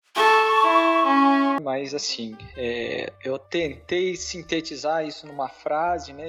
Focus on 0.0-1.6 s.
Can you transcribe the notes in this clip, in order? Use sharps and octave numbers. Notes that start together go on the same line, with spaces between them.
A4 C#6
E4
C#4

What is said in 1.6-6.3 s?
Mas assim, é, eu tentei sintetizar isso numa frase, né?